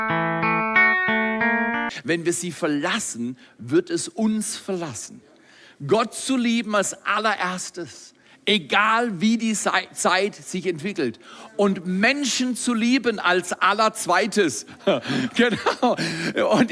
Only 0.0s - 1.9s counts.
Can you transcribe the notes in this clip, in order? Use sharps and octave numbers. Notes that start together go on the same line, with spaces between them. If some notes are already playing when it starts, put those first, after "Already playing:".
Already playing: A3
E3
A3
F#4
A3
A#3
D4